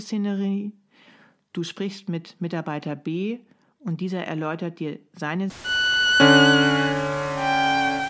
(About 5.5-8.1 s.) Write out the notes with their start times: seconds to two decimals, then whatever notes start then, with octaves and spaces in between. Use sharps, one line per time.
5.67 F#6
6.20 D3 C#4
7.40 G5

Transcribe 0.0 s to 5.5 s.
Szenerie, Du sprichst mit Mitarbeiter B und dieser erläutert dir seine